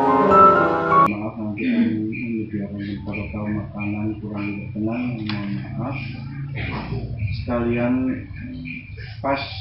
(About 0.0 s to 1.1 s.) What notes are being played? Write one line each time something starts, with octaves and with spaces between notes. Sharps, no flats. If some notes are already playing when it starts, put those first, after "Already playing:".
Already playing: F2 C#3 G#5 A#5
C6
G3
E6
E3 F6
C#3 C#6